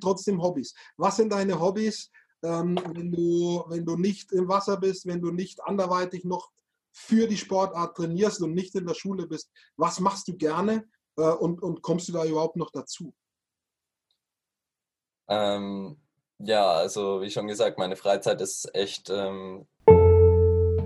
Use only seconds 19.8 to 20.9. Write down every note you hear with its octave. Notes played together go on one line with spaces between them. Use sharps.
F2 A4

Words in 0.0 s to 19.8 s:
trotzdem Hobbys. Was sind deine Hobbys, ähm, wenn, du, wenn du nicht im Wasser bist, wenn du nicht anderweitig noch für die Sportart trainierst und nicht in der Schule bist? Was machst du gerne äh, und, und kommst du da überhaupt noch dazu? Ähm, ja, also wie schon gesagt, meine Freizeit ist echt ähm,